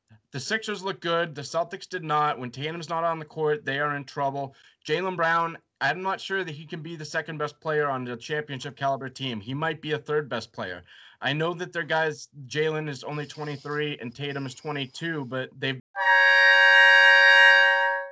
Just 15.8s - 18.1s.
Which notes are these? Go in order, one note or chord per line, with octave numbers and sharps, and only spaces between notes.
C#5 G5 A#5